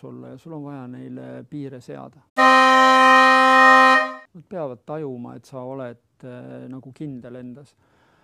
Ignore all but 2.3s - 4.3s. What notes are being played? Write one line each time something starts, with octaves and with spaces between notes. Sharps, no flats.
C4 D#5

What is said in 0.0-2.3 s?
olla ja sul on vaja neile piire seada.